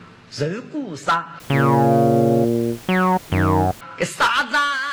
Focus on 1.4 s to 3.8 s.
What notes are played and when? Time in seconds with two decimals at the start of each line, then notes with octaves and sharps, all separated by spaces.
1.50 A#2 C#3
2.89 F#3
3.32 F#2 D#3